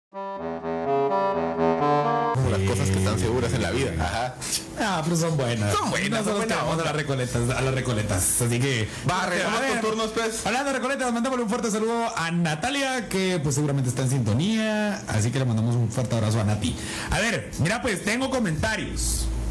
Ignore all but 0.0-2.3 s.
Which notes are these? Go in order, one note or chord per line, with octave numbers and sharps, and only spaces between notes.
G3
E2
E2
C#3
G3
E2
E2
D3
A#3